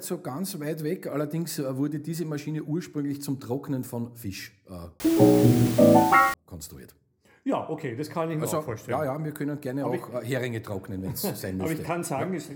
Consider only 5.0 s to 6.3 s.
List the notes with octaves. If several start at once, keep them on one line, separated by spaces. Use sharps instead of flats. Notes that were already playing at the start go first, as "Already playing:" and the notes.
E4
B1 G#4
D#1 C2 B2
A1 E3 B3 D5 D#5
F#5 A5
G5 C#6 E6 F6 A#6 C7